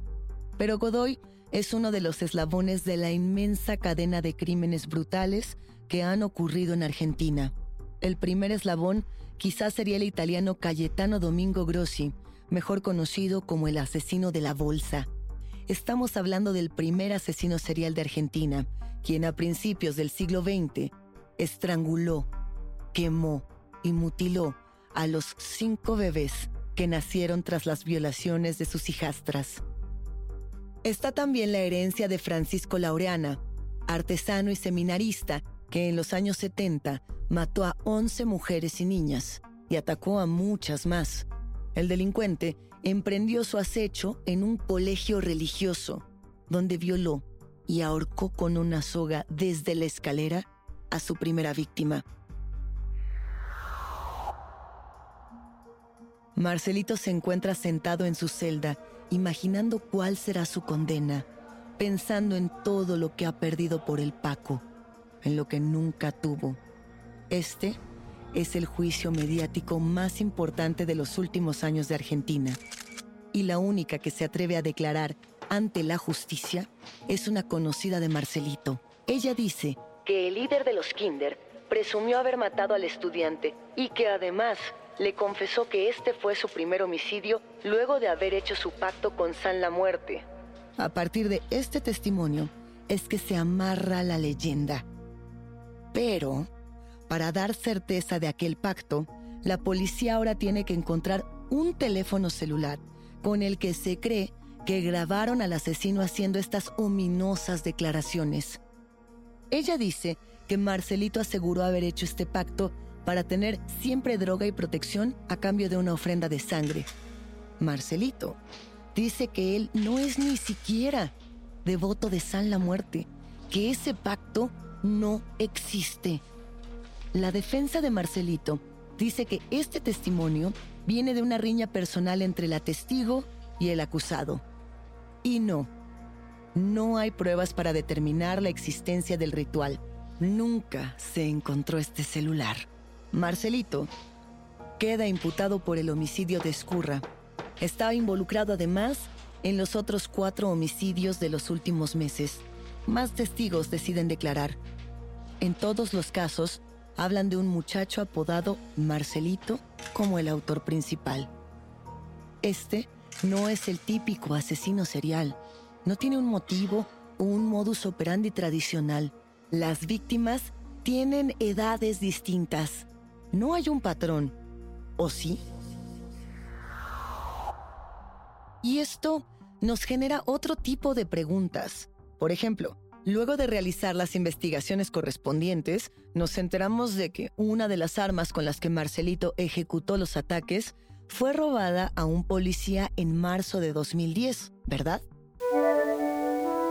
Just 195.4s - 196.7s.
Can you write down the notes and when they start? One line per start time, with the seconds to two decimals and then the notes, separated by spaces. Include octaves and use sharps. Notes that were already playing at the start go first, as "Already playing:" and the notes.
Already playing: B4
195.51 D4 F#5
195.62 E5
195.74 A4 D5
195.86 E5
195.97 D4 F#5
196.20 B4
196.42 E4